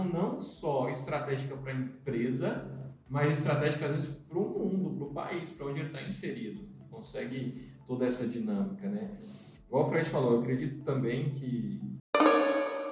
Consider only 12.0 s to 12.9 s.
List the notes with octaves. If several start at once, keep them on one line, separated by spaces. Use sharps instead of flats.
D5
D#4
C#5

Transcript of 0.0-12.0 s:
não só estratégica para a empresa, mas estratégica às vezes para o mundo, para o país, para onde ele está inserido. Consegue toda essa dinâmica, né? Igual o Fred falou, eu acredito também que